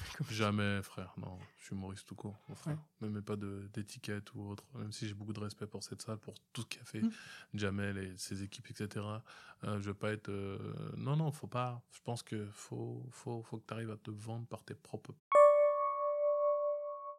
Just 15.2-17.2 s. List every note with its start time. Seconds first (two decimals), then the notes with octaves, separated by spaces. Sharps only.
15.32 D5 C#6